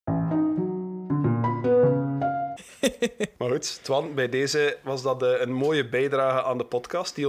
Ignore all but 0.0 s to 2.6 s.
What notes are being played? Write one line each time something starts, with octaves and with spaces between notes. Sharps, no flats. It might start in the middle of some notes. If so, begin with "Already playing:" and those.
A1
D#4
F#3
D3
A#2
B5
B3
C#3
F5